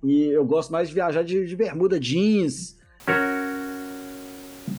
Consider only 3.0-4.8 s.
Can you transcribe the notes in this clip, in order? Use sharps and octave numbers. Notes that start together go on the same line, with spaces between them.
C#4 F#4 A#4 C#5